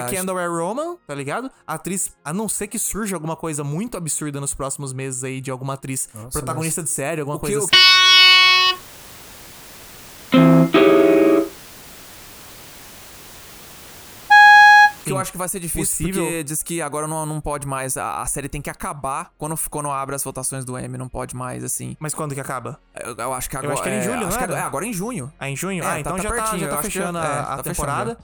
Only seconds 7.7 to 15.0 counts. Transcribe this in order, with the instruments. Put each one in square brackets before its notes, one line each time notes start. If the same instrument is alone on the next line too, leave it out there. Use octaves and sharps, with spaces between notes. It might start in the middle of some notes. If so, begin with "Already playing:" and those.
[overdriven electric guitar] F#4
[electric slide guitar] E3 C4
D#4 E4 G4 G#4 A#4 C#5
[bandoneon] G#5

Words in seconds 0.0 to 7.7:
for Kendall é Roman, tá ligado? A atriz, a não ser que surja alguma coisa muito absurda nos próximos meses aí de alguma atriz protagonista de série, alguma O que, coisa o assim.